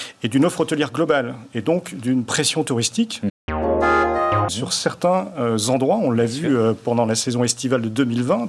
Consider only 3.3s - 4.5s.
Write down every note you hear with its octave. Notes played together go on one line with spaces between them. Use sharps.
D#2
F3 G#3 C#4
F4 G#4 G5 C6
D#5
G#2 C5 F5